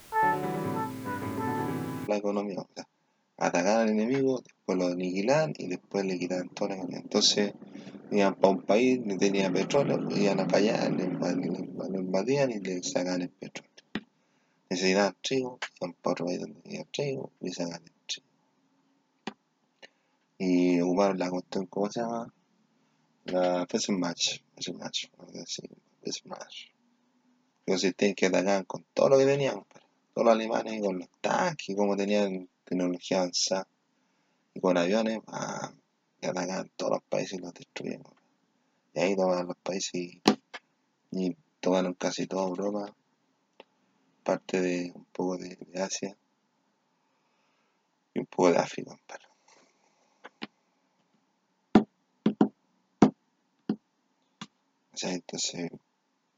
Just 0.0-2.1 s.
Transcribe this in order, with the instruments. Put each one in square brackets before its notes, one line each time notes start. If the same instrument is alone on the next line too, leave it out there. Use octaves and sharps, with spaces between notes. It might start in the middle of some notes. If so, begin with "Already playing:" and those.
[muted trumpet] A4
[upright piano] D3 F#3
D3 F#3
E3 G3
E3 G3
A2 C3
[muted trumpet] A4
[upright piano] G2 [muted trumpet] B4
[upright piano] F#2 A2
[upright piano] A2 C3 [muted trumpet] A4
[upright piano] B2 D3
C3 E3
C3 E3